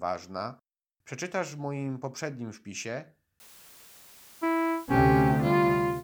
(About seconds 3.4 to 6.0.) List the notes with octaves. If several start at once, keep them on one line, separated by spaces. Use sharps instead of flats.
E4
D2 C3 C#4 G4
G3 F4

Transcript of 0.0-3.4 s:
ważna, przeczytasz w moim poprzednim wpisie